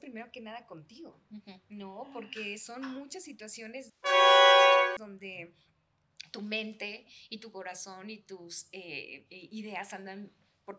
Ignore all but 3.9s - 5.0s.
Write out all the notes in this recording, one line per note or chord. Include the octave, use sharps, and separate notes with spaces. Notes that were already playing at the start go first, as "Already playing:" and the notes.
F#4 G4 B4 C#5